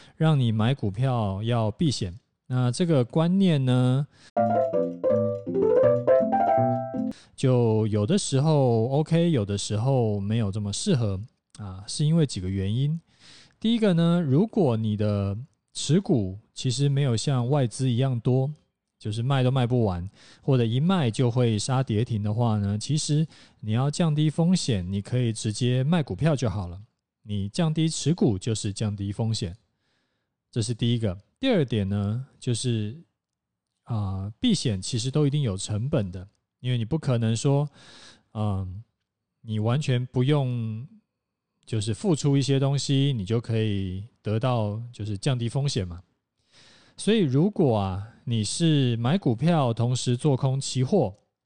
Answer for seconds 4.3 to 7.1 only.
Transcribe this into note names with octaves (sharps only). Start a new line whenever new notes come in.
A2 D5 F5
F5
C5 E5
F3 C4 B4 D5
C5
A2 B4 D5
F3 C4
G4
A4
B4
C5
B2 B4 D5
C5 E5
A3 C4
G5
F5
E5 G5
B2
A3 C4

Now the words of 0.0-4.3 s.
让你买股票要避险。那这个观念呢，